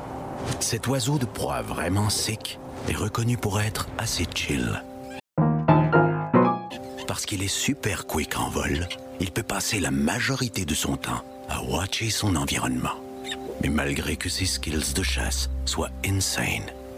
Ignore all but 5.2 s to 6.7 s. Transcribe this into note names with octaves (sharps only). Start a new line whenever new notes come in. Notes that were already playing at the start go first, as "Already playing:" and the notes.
D#2 A#3
A#1 D#2 G#5 A5
G#1 F4 A#4 F6
B2 F#3 B4 C5 C6
G#5 D6